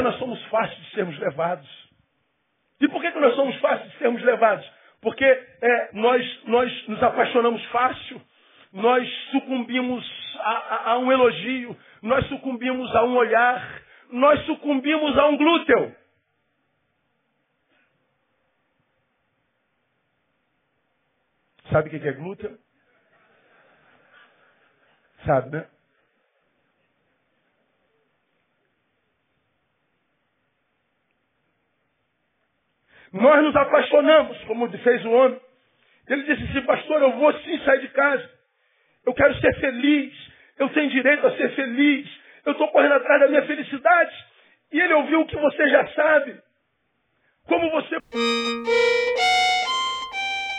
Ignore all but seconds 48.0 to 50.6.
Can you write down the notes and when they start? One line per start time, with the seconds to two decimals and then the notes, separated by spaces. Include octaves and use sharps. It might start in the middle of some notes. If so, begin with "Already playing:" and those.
48.14 A#3 D#6
48.66 A#4 B4
49.17 F5 F#5
49.67 C6
50.14 G5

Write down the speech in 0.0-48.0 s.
nós somos fáceis de sermos levados. E por que, que nós somos fáceis de sermos levados? Porque é, nós, nós nos apaixonamos fácil, nós sucumbimos a, a, a um elogio, nós sucumbimos a um olhar, nós sucumbimos a um glúteo. Sabe o que é glúteo? Sabe, né? Nós nos apaixonamos, como fez o homem. Ele disse assim, pastor, eu vou sim sair de casa. Eu quero ser feliz. Eu tenho direito a ser feliz. Eu estou correndo atrás da minha felicidade. E ele ouviu o que você já sabe. Como você